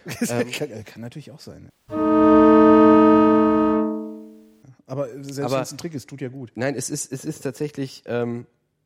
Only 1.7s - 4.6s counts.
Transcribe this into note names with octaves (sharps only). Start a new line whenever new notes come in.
A3 D#4